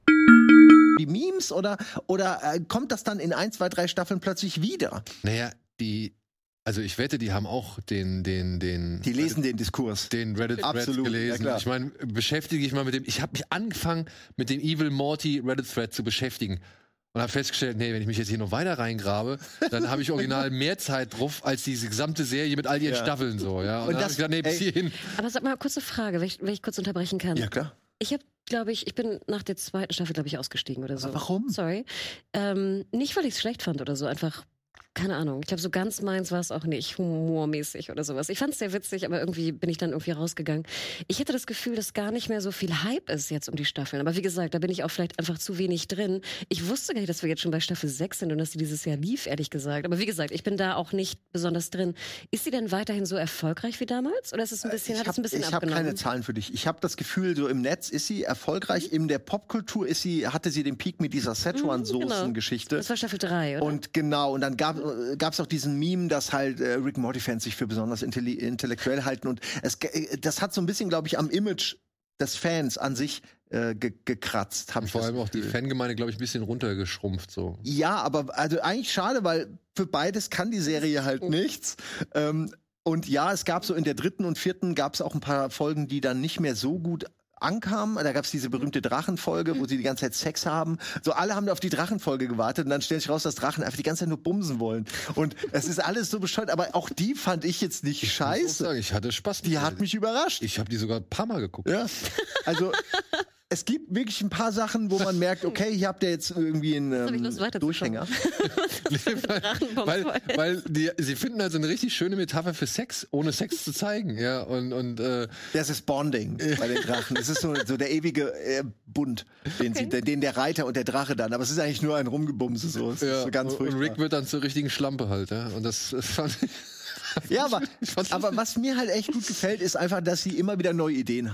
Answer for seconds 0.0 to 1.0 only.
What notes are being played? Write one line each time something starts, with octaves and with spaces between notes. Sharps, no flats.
D#4 F6
A#3 F6
D#4 F6
D#4 E6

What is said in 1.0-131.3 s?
die Memes oder oder äh, kommt das dann in ein, zwei, drei Staffeln plötzlich wieder? Naja, die Also ich wette, die haben auch den, den, den. Die lesen den Diskurs. den Reddit Thread Absolut, ja gelesen. klar. ich meine, beschäftige ich mal mit dem. Ich habe mich angefangen, mit dem Evil Morty Reddit Thread zu beschäftigen und habe festgestellt, nee, wenn ich mich jetzt hier noch weiter reingrabe, dann habe ich original mehr Zeit drauf als diese gesamte Serie mit all ihren Ja. Staffeln so. Ja. Und, Und dann hab das- ich gedacht, nee, bis hierhin. Aber sag mal, kurze Frage, wenn ich, wenn ich kurz unterbrechen kann. Ja, klar. Ich habe, glaube ich, ich bin nach der zweiten Staffel, glaube ich, ausgestiegen oder so. Aber warum? Sorry. Ähm, nicht, weil ich es schlecht fand oder so, einfach. Keine Ahnung. Ich glaube, so ganz meins war es auch nicht, humormäßig oder sowas. Ich fand es sehr witzig, aber irgendwie bin ich dann irgendwie rausgegangen. Ich hätte das Gefühl, dass gar nicht mehr so viel Hype ist jetzt um die Staffeln. Aber wie gesagt, da bin ich auch vielleicht einfach zu wenig drin. Ich wusste gar nicht, dass wir jetzt schon bei Staffel 6 sind und dass sie dieses Jahr lief, ehrlich gesagt. Aber wie gesagt, ich bin da auch nicht besonders drin. Ist sie denn weiterhin so erfolgreich wie damals? Oder ist es ein bisschen, hat Äh, ich es ein bisschen ich hab abgenommen? keine Zahlen für dich. Ich habe das Gefühl, so im Netz ist sie erfolgreich. In der Popkultur ist sie, hatte sie den Peak mit dieser Szechuan-Soßen-Geschichte. Das war Staffel 3, oder? Und genau, und dann gab es auch diesen Meme, dass halt äh, Rick Morty-Fans sich für besonders intelli intellektuell halten. Und es, äh, das hat so ein bisschen, glaube ich, am Image des Fans an sich äh, ge gekratzt. Hab ich Vor allem auch die. Fangemeinde, glaube ich, ein bisschen runtergeschrumpft so. Ja, aber also eigentlich schade, weil für beides kann die Serie halt nichts. Ähm, und ja, es gab so in der dritten und vierten gab es auch ein paar Folgen, die dann nicht mehr so gut ankamen. Da gab es diese berühmte Drachenfolge, wo sie die ganze Zeit Sex haben. So alle haben auf die Drachenfolge gewartet und dann stellt sich raus, dass Drachen einfach die ganze Zeit nur bumsen wollen. Und es ist alles so bescheuert, aber auch die fand ich jetzt nicht Ich scheiße. sagen, ich hatte Spaß. Die hat mich überrascht. Ich habe die sogar ein paar Mal geguckt. Ja. Also es gibt wirklich ein paar Sachen, wo man merkt, okay, hier habt ihr jetzt irgendwie einen ähm, Lust. Durchhänger. weil, weil die, sie finden also eine richtig schöne Metapher für Sex, ohne Sex zu zeigen, ja und und äh, Das ist Bonding bei den Drachen. Es ist so, so der ewige äh, Bund, den, sie, den der Reiter und der Drache dann. Aber es ist eigentlich nur ein Rumgebumse so. Es ist ja, so ganz und furchtbar. Rick wird dann zur richtigen Schlampe halt, ja und das, das fand ich ja, aber, aber was mir halt echt gut gefällt, ist einfach, dass sie immer wieder neue Ideen